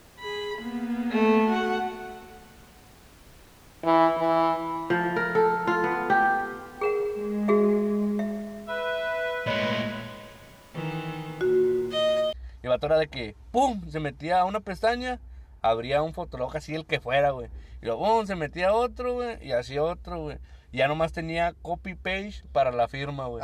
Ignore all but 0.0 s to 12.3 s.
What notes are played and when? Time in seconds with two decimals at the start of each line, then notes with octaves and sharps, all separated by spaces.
0.20 G#4 B5
0.58 A#3 B3
1.11 A3
1.47 F#4 F#5
3.84 E3
4.18 E3
4.90 F3
5.16 A#4
5.35 A4
5.67 F4
5.84 B3
6.10 G4
6.81 G#4 A#4 F#5
7.15 G#3
7.48 F#4 G#4 E5
8.19 E5
8.67 B4 E5
9.47 A#2 G#3 A3 C#5 D#5 B5
10.73 D#3 E3
11.41 A#2 F#4
11.92 D#5